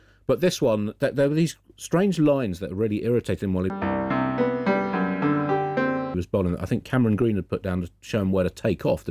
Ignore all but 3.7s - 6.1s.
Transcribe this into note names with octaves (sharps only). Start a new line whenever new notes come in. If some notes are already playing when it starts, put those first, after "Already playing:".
Already playing: G3
C2
C3
B3
G3
F#2
D3
G4
C4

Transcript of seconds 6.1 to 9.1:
was bowling. I think Cameron Green had put down to show him where to take off to